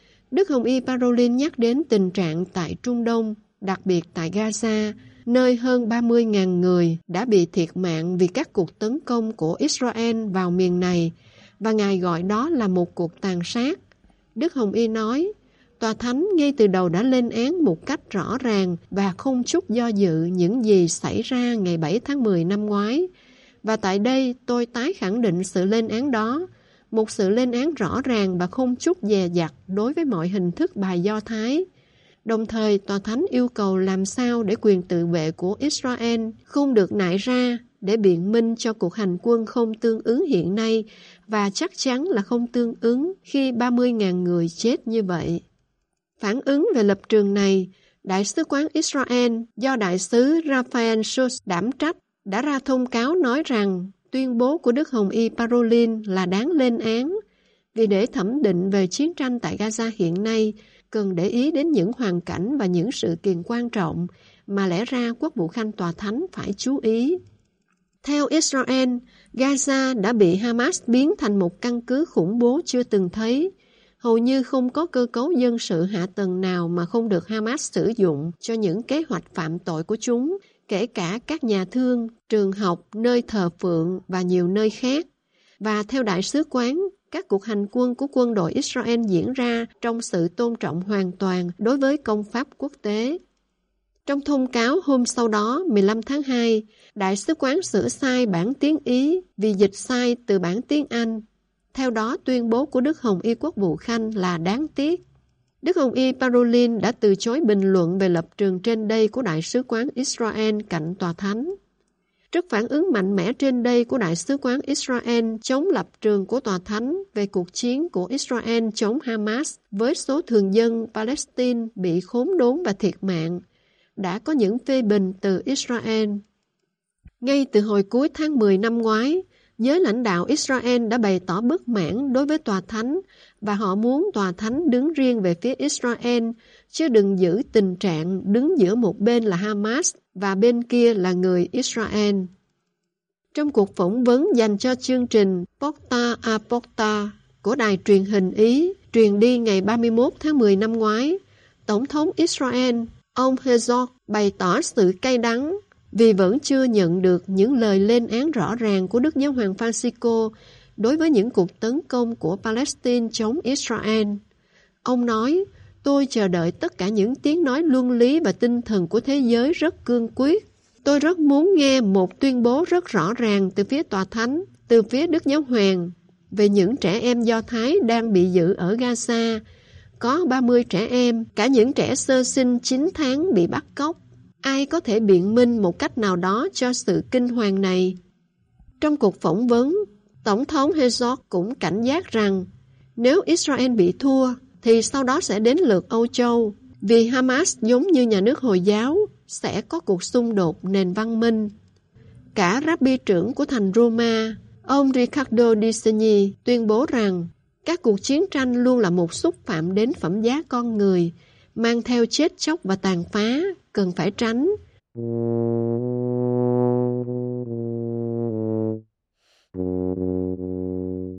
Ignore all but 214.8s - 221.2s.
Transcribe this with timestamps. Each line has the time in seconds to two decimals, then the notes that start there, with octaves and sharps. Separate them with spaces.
214.96 A#2
215.79 B2
217.05 B2
217.46 A#2
218.30 A2
219.55 F#2
219.96 F#2
220.38 F#2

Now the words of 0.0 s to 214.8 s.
Đức Hồng Y Parolin nhắc đến tình trạng tại Trung Đông, đặc biệt tại Gaza, nơi hơn 30.000 người đã bị thiệt mạng vì các cuộc tấn công của Israel vào miền này, và Ngài gọi đó là một cuộc tàn sát. Đức Hồng Y nói, Tòa Thánh ngay từ đầu đã lên án một cách rõ ràng và không chút do dự những gì xảy ra ngày 7 tháng 10 năm ngoái. Và tại đây tôi tái khẳng định sự lên án đó, một sự lên án rõ ràng và không chút dè dặt đối với mọi hình thức bài do Thái. Đồng thời, Tòa Thánh yêu cầu làm sao để quyền tự vệ của Israel không được nại ra để biện minh cho cuộc hành quân không tương ứng hiện nay và chắc chắn là không tương ứng khi 30.000 người chết như vậy. Phản ứng về lập trường này, Đại sứ quán Israel do Đại sứ Raphael Schultz đảm trách đã ra thông cáo nói rằng tuyên bố của Đức Hồng Y Parolin là đáng lên án vì để thẩm định về chiến tranh tại Gaza hiện nay cần để ý đến những hoàn cảnh và những sự kiện quan trọng mà lẽ ra quốc vụ khanh tòa thánh phải chú ý. Theo Israel, Gaza đã bị Hamas biến thành một căn cứ khủng bố chưa từng thấy. Hầu như không có cơ cấu dân sự hạ tầng nào mà không được Hamas sử dụng cho những kế hoạch phạm tội của chúng, kể cả các nhà thương, trường học, nơi thờ phượng và nhiều nơi khác. Và theo đại sứ quán, các cuộc hành quân của quân đội Israel diễn ra trong sự tôn trọng hoàn toàn đối với công pháp quốc tế. Trong thông cáo hôm sau đó, 15 tháng 2, Đại sứ quán sửa sai bản tiếng Ý vì dịch sai từ bản tiếng Anh. Theo đó, tuyên bố của Đức Hồng Y Quốc vụ Khanh là đáng tiếc. Đức Hồng Y Parolin đã từ chối bình luận về lập trường trên đây của Đại sứ quán Israel cạnh tòa thánh. Trước phản ứng mạnh mẽ trên đây của Đại sứ quán Israel chống lập trường của Tòa Thánh về cuộc chiến của Israel chống Hamas với số thường dân Palestine bị khốn đốn và thiệt mạng, đã có những phê bình từ Israel. Ngay từ hồi cuối tháng 10 năm ngoái, giới lãnh đạo Israel đã bày tỏ bất mãn đối với Tòa Thánh và họ muốn Tòa Thánh đứng riêng về phía Israel, chứ đừng giữ tình trạng đứng giữa một bên là Hamas và bên kia là người Israel. Trong cuộc phỏng vấn dành cho chương trình Porta a Porta của đài truyền hình Ý truyền đi ngày 31 tháng 10 năm ngoái, Tổng thống Israel ông Herzog bày tỏ sự cay đắng vì vẫn chưa nhận được những lời lên án rõ ràng của Đức Giáo hoàng Francisco đối với những cuộc tấn công của Palestine chống Israel. Ông nói, tôi chờ đợi tất cả những tiếng nói luân lý và tinh thần của thế giới rất cương quyết. Tôi rất muốn nghe một tuyên bố rất rõ ràng từ phía Tòa Thánh, từ phía Đức Giáo Hoàng về những trẻ em Do Thái đang bị giữ ở Gaza. Có 30 trẻ em, cả những trẻ sơ sinh 9 tháng bị bắt cóc. Ai có thể biện minh một cách nào đó cho sự kinh hoàng này? Trong cuộc phỏng vấn, Tổng thống Herzog cũng cảnh giác rằng nếu Israel bị thua thì sau đó sẽ đến lượt Âu Châu vì Hamas giống như nhà nước Hồi giáo sẽ có cuộc xung đột nền văn minh. Cả rabbi trưởng của thành Roma, ông Ricardo Di Segni tuyên bố rằng các cuộc chiến tranh luôn là một xúc phạm đến phẩm giá con người, mang theo chết chóc và tàn phá, cần phải tránh.